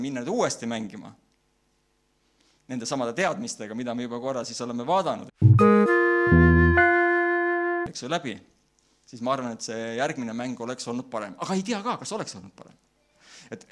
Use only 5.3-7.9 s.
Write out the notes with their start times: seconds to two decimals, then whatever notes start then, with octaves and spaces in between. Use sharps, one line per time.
5.42 G#2 B2
5.59 G#3 A#4 D#6
5.87 F4
6.32 E2
6.77 F5 F#6 C7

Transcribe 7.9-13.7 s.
eks ju, läbi, siis ma arvan, et see järgmine mäng oleks olnud parem, aga ei tea ka, kas oleks olnud parem. et,